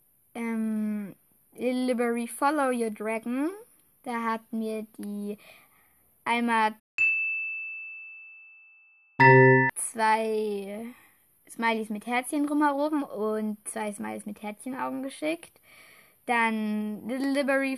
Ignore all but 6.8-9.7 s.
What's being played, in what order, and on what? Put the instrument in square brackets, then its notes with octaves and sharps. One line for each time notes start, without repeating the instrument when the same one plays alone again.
[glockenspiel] E7
[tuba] C3 [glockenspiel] A#5 A6 B6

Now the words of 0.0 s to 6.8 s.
ähm, Liberty Follow Your Dragon. Da hat mir die einmal